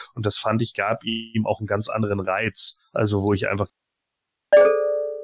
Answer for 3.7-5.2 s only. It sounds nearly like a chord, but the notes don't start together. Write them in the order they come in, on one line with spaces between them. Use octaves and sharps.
D5 G#4 C5 A4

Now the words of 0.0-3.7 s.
Und das fand ich, gab ihm auch einen ganz anderen Reiz also wo ich einfach